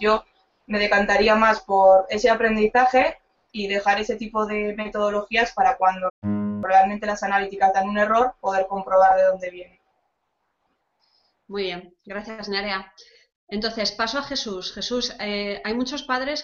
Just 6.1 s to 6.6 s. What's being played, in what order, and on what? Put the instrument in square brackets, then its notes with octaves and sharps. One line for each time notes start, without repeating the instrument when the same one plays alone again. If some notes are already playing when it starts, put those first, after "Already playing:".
[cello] G#2